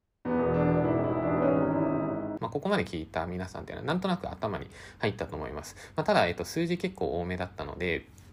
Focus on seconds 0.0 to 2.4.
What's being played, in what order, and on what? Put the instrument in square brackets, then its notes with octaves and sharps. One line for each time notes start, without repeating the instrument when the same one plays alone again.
[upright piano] E2 B3
E1
B2 D4
E1
G#2 E4
A1
E4
E3
D4
A1
B3
G#2 C#4
G#1
E3 E4
G#1
G#2